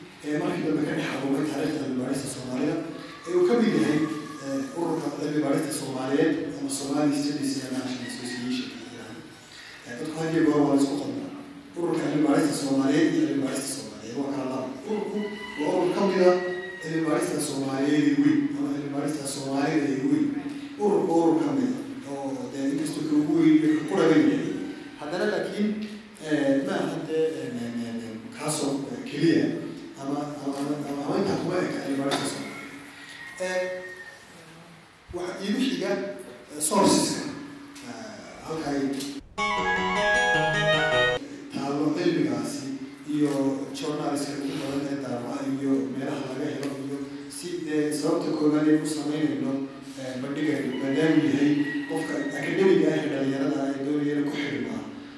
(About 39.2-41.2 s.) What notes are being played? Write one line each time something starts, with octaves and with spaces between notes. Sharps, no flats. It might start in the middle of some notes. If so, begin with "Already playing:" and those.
G#3 C#6
B5
F#2
G#5
F#2 B5
C#6
G#3 B5
G#5
B3
D#3
G#3 D#5
D#5
D#3
F#5
B2 D#5